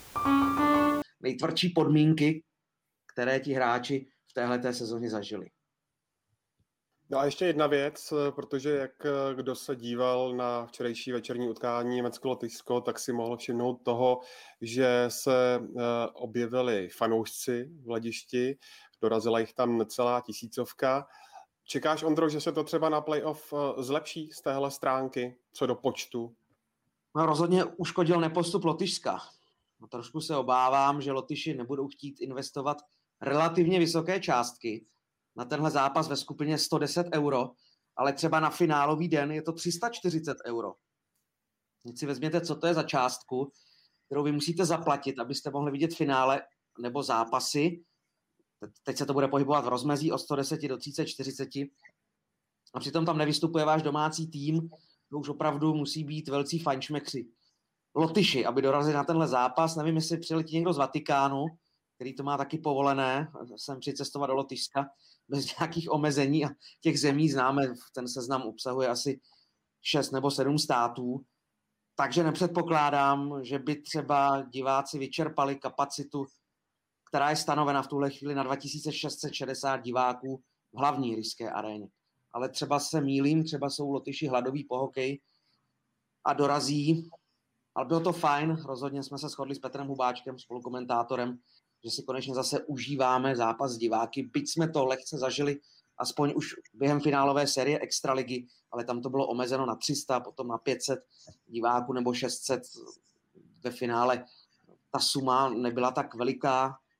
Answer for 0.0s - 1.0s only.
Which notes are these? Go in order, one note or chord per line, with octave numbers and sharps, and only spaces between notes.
D6
C#4 C#6
D6
D4 D6
C#6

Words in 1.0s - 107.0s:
nejtvrdší podmínky, které ti hráči v téhle sezóně zažili. No a ještě jedna věc, protože jak kdo se díval na včerejší večerní utkání Německo-Lotyšsko, tak si mohl všimnout toho, že se eh, objevili fanoušci v hledišti, dorazila jich tam celá tisícovka. Čekáš, Ondro, že se to třeba na playoff eh, zlepší z téhle stránky, co do počtu? No rozhodně uškodil nepostup Lotyšska. No, trošku se obávám, že Lotyši nebudou chtít investovat relativně vysoké částky na tenhle zápas ve skupině 110 euro ale třeba na finálový den je to 340 euro. Teď si vezměte, co to je za částku, kterou vy musíte zaplatit, abyste mohli vidět finále nebo zápasy. Teď se to bude pohybovat v rozmezí od 110 do 30, 40 a přitom tam nevystupuje váš domácí tým, to už opravdu musí být velcí fajnšmekři. Lotyši, aby dorazili na tenhle zápas, nevím, jestli přiletí někdo z Vatikánu, který to má taky povolené, jsem přicestovat do Lotyšska bez nějakých omezení. A těch zemí známe, ten seznam obsahuje asi 6 nebo 7 států, takže nepředpokládám, že by třeba diváci vyčerpali kapacitu, která je stanovena v tuhle chvíli na 2660 diváků v hlavní ryské aréně. Ale třeba se mílím, třeba jsou Lotyši hladoví po hokej a dorazí. Ale bylo to fajn, rozhodně jsme se shodli s Petrem Hubáčkem, spolukomentátorem, že si konečně zase užíváme zápas diváky, byť jsme to lehce zažili aspoň už během finálové série Extraligy, ale tam to bylo omezeno na 300, potom na 500 diváků nebo 600 ve finále. Ta suma nebyla tak veliká,